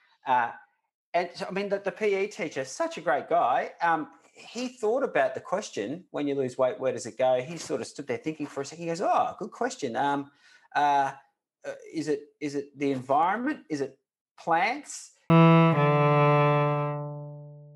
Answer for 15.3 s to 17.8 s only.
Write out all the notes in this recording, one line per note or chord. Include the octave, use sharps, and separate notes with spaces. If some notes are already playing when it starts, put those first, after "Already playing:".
Already playing: E3
D3